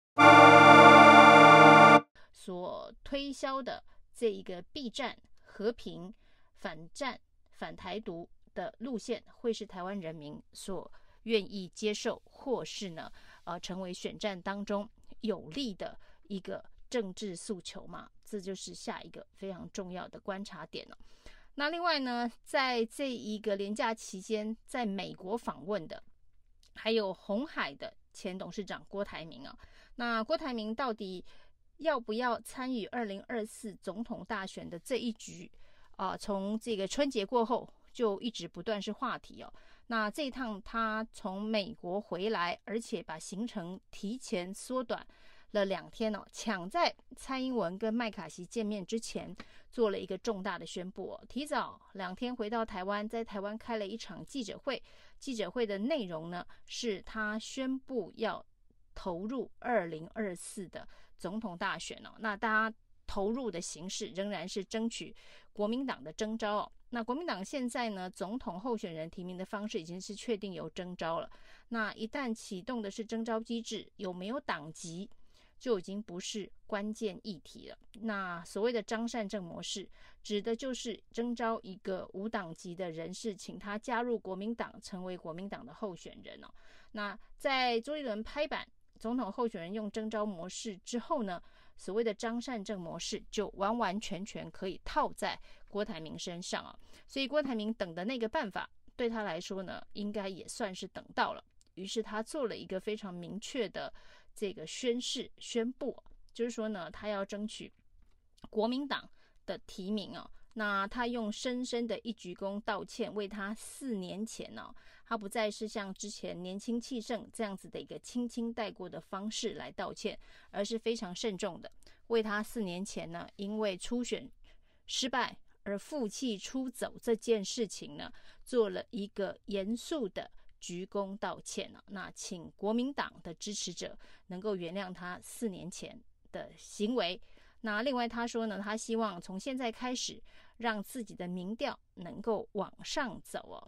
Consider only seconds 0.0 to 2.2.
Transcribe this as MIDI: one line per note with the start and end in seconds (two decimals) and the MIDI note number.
0.19 1.96 45
0.19 1.96 51
0.19 1.96 62
0.19 1.96 77
0.19 1.96 86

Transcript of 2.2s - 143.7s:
所推销的这一个避战、和平、反战、反台独的路线，会是台湾人民所愿意接受，或是呢，呃，成为选战当中有利的一个。政治诉求嘛，这就是下一个非常重要的观察点了。那另外呢，在这一个连假期间，在美国访问的还有红海的前董事长郭台铭啊。那郭台铭到底要不要参与二零二四总统大选的这一局啊？从这个春节过后就一直不断是话题哦。那这一趟他从美国回来，而且把行程提前缩短。了两天哦，抢在蔡英文跟麦卡锡见面之前，做了一个重大的宣布哦，提早两天回到台湾，在台湾开了一场记者会。记者会的内容呢，是他宣布要投入二零二四的总统大选哦。那大家投入的形式仍然是争取国民党的征召哦。那国民党现在呢，总统候选人提名的方式已经是确定有征召了。那一旦启动的是征召机制，有没有党籍？就已经不是关键议题了。那所谓的张善政模式，指的就是征召一个无党籍的人士，请他加入国民党，成为国民党的候选人哦。那在朱立伦拍板总统候选人用征召模式之后呢，所谓的张善政模式就完完全全可以套在郭台铭身上啊。所以郭台铭等的那个办法，对他来说呢，应该也算是等到了。于是他做了一个非常明确的这个宣誓宣布，就是说呢，他要争取国民党的提名哦。那他用深深的一鞠躬道歉，为他四年前呢，他不再是像之前年轻气盛这样子的一个轻轻带过的方式来道歉，而是非常慎重的为他四年前呢，因为初选失败而负气出走这件事情呢，做了一个严肃的。鞠躬道歉了，那请国民党的支持者能够原谅他四年前的行为。那另外他说呢，他希望从现在开始让自己的民调能够往上走哦。